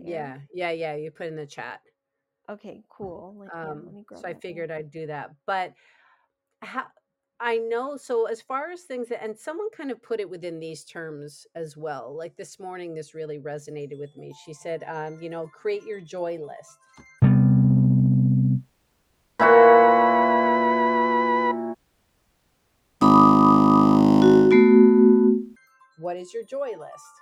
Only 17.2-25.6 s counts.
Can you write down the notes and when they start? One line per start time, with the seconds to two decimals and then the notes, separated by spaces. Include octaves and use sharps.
17.22 C3 G3 B3
19.40 A#2 E4 F#4 B4 B5
23.01 G#1 B5 D6 D#6
24.22 F#4
24.51 A3 B3 F#4